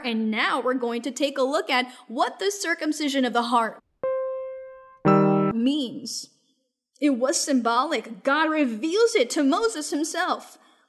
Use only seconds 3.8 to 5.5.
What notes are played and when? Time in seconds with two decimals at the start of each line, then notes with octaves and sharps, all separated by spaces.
4.03 C5
5.05 D#3 G3 E6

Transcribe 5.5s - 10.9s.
means. It was symbolic. God reveals it to Moses himself.